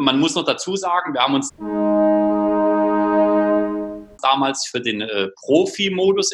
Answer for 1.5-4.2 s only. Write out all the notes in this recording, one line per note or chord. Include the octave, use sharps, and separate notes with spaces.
G#3 D#4